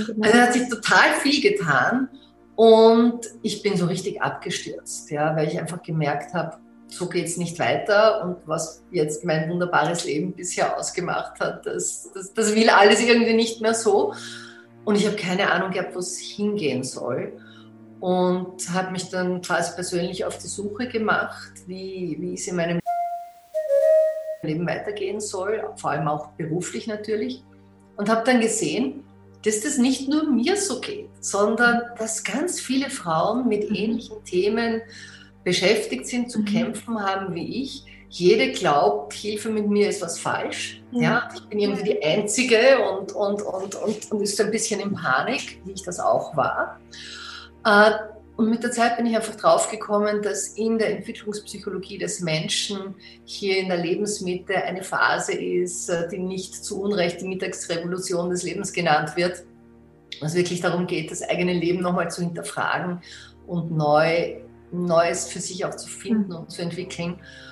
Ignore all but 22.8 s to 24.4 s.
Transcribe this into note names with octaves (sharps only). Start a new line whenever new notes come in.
F5
D#5
C#5
D#5